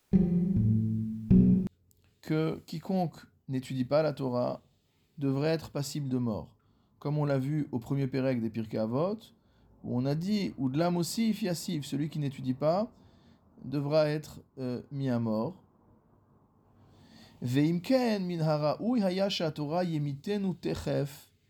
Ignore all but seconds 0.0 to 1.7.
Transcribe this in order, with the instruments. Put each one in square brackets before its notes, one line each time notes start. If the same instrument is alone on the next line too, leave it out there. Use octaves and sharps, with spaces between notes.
[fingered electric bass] F3 G3
A2
B2 F#3 G#3